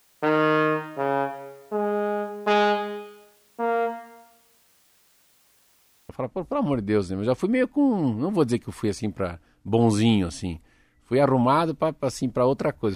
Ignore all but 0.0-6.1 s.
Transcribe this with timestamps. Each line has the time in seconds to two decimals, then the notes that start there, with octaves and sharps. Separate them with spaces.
0.23 D#3
0.98 C#3
1.72 G#3
2.47 G#3
3.59 A#3